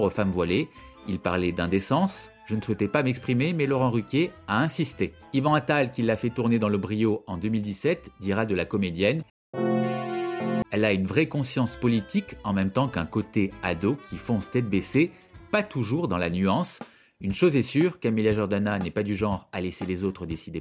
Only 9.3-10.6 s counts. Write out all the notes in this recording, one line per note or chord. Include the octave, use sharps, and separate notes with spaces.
C3 F3 A3 F#4
F4
F4
C3 F3 A3